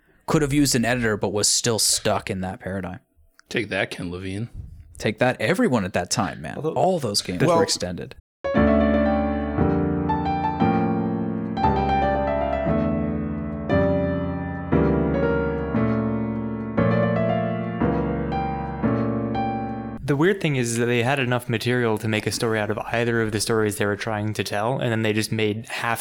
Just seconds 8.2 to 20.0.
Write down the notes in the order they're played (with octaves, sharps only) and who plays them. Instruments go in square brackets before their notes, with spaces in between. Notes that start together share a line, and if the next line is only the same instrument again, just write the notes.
[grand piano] C#5
D2 D3 A3 C#4 D5
E5
D5
D5
G5
F2 D3 G3 A#3
A5
G5
A5
A2 F3 A#3 C#4 G5
G5
C#2 C#3 G3 A5
G5
G5
D5
D5
E5
F5
E5
E2 D3 A3
F2 C#3 G3 D5
D2 C#3 E3 G3 A#3
C#5
A#4
A#2 A3 C#4
A#2 F3 A3 C#5
D5
D5
E5
F5
C#2 C#3 E3 A#3 C#4
G5
A#2 A3 C#4
G5